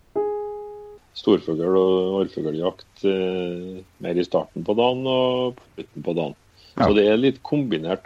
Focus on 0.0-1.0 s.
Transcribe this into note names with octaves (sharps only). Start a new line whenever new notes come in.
G#4